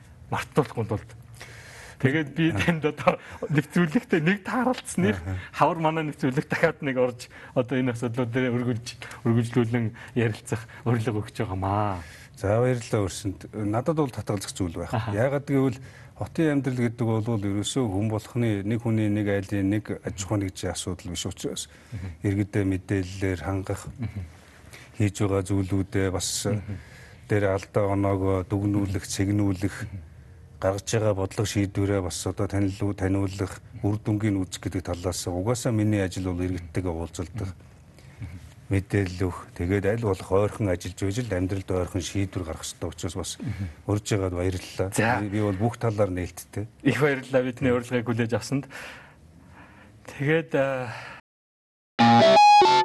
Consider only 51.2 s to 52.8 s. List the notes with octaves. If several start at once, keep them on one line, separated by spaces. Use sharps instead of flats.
A#2
G3 E5
G#5
F#4 A5